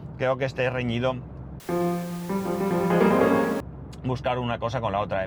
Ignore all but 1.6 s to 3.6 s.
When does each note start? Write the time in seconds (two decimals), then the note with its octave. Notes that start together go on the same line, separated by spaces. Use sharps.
1.69 F3
2.29 G3
2.45 F3
2.60 G3
2.71 F3
2.80 G3
2.90 F3 G#3
3.01 G3 A#3
3.10 G#3 C4
3.21 A#3 C#4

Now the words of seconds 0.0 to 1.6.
creo que esté reñido